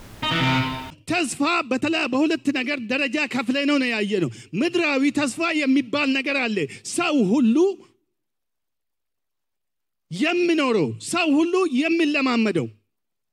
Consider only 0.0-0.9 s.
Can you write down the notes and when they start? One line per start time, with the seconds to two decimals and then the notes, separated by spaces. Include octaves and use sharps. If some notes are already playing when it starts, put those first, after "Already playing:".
0.23 D#4
0.31 E3
0.40 C3